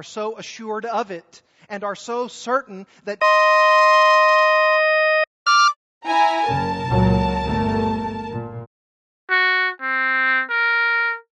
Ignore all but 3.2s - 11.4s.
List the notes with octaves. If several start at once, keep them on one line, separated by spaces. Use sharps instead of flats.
D#5 C6
D6 F6
E4 G#5 A#5
F#1 C#3 A#4 A5
C#2 A#2 F#3
G1 A3
A#2
F#4
C4
A#4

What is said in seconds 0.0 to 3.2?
so assured of it and are so certain that